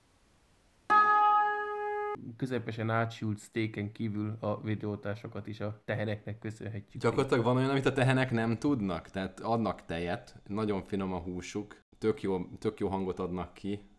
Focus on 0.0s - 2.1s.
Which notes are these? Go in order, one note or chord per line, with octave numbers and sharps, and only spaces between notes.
G#4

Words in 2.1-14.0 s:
közepesen átsült sztéken kívül a védőoltásokat is a teheneknek köszönhetjük. Gyakorlatilag van olyan, amit a tehenek nem tudnak, tehát adnak tejet, nagyon finom a húsuk, tök jó, tök jó hangot adnak ki,